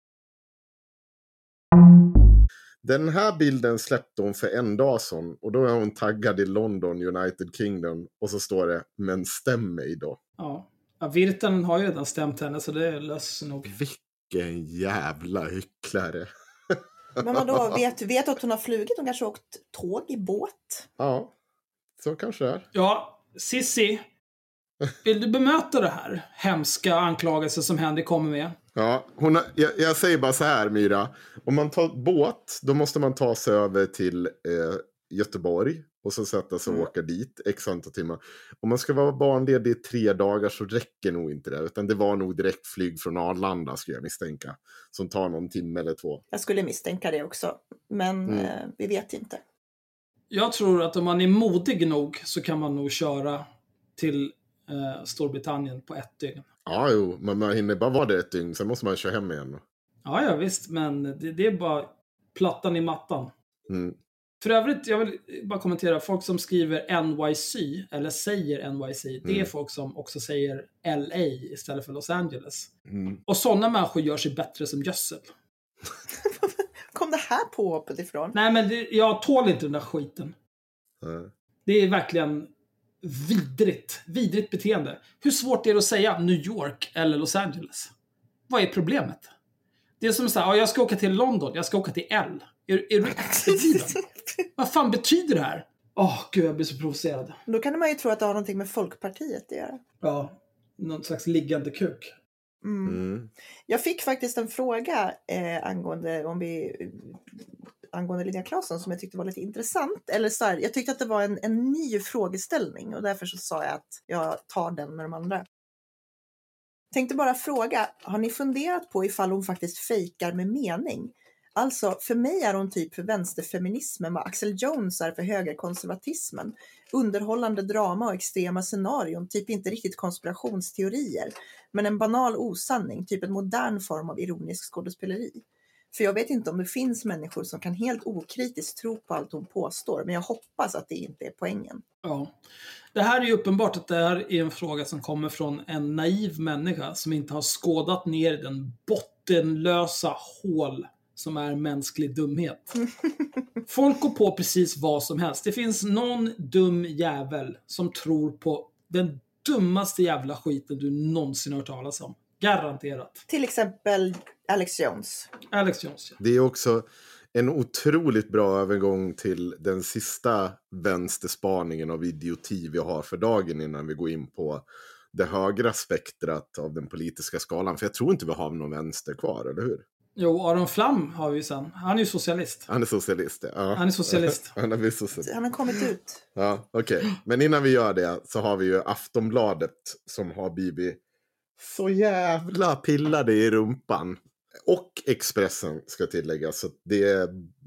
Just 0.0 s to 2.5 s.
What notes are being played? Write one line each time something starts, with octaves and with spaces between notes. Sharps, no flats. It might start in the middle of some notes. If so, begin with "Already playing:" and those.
F3
G#1